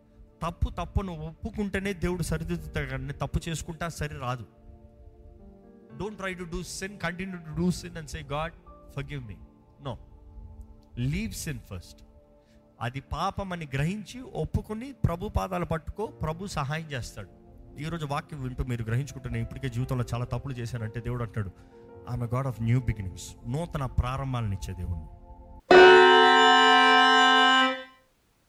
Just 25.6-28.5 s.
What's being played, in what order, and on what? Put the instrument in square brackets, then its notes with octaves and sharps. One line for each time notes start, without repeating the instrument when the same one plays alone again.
[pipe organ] C4 B5 A6 [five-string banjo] F#4 [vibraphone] A4 F#5 A#5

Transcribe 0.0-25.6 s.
తప్పు తప్పును ఒప్పుకుంటేనే దేవుడు సరిదిద్దుతాడు కానీ తప్పు చేసుకుంటా సరి రాదు. Don't try to do sin continue to do sin and say God forgive me no leave sin first అది పాపం అని గ్రహించి ఒప్పుకొని ప్రభు పాదాలు పట్టుకో ప్రభు సహాయం చేస్తాడు. ఈరోజు వాక్యం వింటూ మీరు గ్రహించుకుంటున్న ఇప్పటికే జీవితంలో చాలా తప్పులు చేశానంటే దేవుడు అంటాడు ఆమె గాడ్ ఆఫ్ న్యూ బిగినింగ్స్ నూతన ప్రారంభాలను ఇచ్చే దేవుడు.